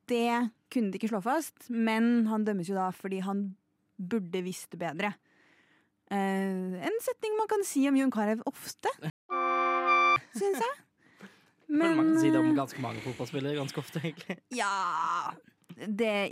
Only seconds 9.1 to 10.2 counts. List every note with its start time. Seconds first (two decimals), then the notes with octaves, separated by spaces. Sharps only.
9.29 C4 F4 D6
9.83 D6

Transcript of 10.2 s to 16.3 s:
syns jeg. Men, man kan si det om ganske mange fotballspillere ganske ofte, egentlig. ja Det